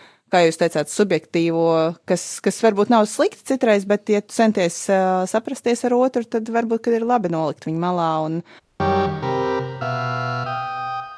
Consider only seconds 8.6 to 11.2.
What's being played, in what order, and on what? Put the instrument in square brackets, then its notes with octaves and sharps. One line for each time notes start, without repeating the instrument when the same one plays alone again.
[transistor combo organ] F#2 D#3 G3 G4 C#5
C3 G4 A#4 B5
B2 E5 F5
G5 D#6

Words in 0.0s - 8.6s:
kā jūs teicāt, subjektīvo, kas, kas varbūt nav slikti citreiz, bet ja tu centies uh, saprasties ar otru, tad varbūt, kad ir labi nolikt viņu malā un